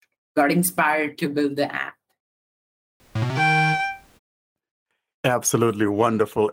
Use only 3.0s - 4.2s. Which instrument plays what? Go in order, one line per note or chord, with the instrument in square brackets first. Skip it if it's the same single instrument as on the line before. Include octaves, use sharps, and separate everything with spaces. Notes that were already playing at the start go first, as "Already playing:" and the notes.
[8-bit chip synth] A2
B2
C3
[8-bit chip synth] D#3 [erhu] G5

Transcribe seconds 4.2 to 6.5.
Absolutely wonderful.